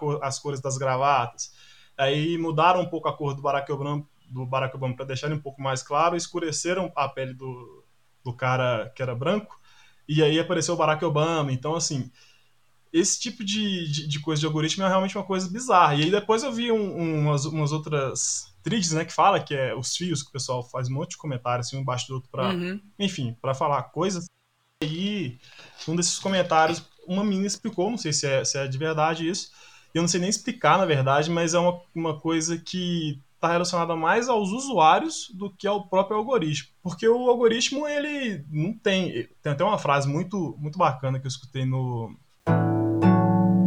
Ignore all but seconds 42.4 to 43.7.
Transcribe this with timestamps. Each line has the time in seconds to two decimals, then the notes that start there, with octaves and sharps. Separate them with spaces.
42.47 A2 E3 B3 D4
43.02 A2 F#3 C#4 A5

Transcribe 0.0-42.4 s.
cor, as cores das gravatas. Aí mudaram um pouco a cor do Barack Obama, do Barack Obama para deixar ele um pouco mais claro, escureceram a pele do, do cara que era branco e aí apareceu o Barack Obama. Então, assim, esse tipo de, de, de, coisa de algoritmo é realmente uma coisa bizarra. E aí depois eu vi um, um, umas, umas outras threads, né, que fala que é os fios que o pessoal faz um monte de comentários assim, um embaixo do outro para, uhum. enfim, para falar coisas. E aí, um desses comentários, uma menina explicou, não sei se é, se é de verdade isso, eu não sei nem explicar na verdade, mas é uma, uma coisa que está relacionada mais aos usuários do que ao próprio algoritmo. Porque o algoritmo, ele não tem. Tem até uma frase muito, muito bacana que eu escutei no